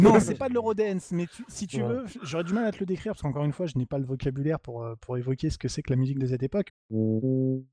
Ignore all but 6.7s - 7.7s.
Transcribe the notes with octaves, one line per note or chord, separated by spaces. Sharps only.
A2
C3